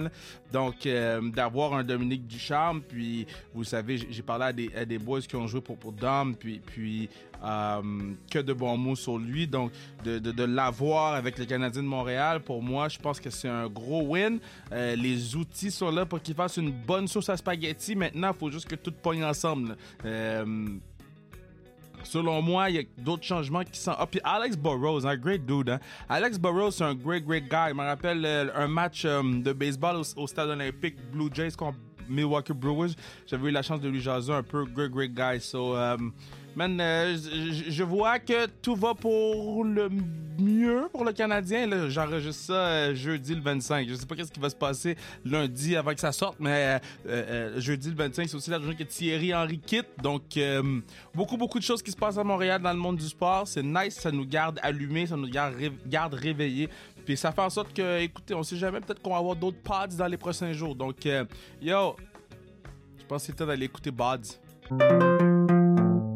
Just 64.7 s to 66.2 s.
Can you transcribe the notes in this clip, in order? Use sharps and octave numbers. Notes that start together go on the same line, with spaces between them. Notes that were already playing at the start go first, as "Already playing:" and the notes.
Already playing: C3
D5
F3
C5
F3
F3
A2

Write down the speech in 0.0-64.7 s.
là. Donc euh, d'avoir un Dominique Ducharme, puis vous savez, j'ai parlé à des, des boys qui ont joué pour pour Dom, puis puis euh, que de bons mots sur lui. Donc de, l'avoir avec les Canadiens de Montréal, pour moi, je pense que c'est un gros win. Euh, les outils sont là pour qu'il fasse une bonne sauce à spaghetti. Maintenant, il faut juste que tout pogne ensemble. Selon moi, il y a d'autres changements qui sont. Ah, puis Alex Burrows, un great dude. Hein? Alex Burrows, c'est un great, great guy. Je me rappelle euh, un match euh, de baseball au, au stade olympique Blue Jays contre Milwaukee Brewers. J'avais eu la chance de lui jaser un peu. Great, great guy. So, euh, man, euh, je- vois que tout va pour le mieux pour le Canadien. Là, j'enregistre ça euh, jeudi le 25. Je sais pas qu'est-ce qui va se passer lundi avant que ça sorte, mais euh, jeudi le 25, c'est aussi la journée que Thierry Henry quitte. Donc, beaucoup, beaucoup de choses qui se passent à Montréal dans le monde du sport. C'est nice, ça nous garde allumés, ça nous garde, garde réveillés. Puis ça fait en sorte que, écoutez, on sait jamais, peut-être qu'on va avoir d'autres pods dans les prochains jours. Donc, yo, je pense que c'est temps d'aller écouter Bods.